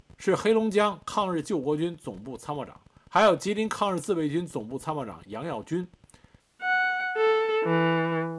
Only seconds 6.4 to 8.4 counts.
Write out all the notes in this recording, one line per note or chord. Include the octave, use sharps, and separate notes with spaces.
F#5
A4
E3